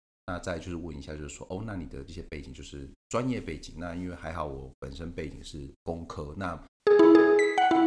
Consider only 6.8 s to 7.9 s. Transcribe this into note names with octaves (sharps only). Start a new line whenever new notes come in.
G#4
E4
G#4
B6
F#5
E4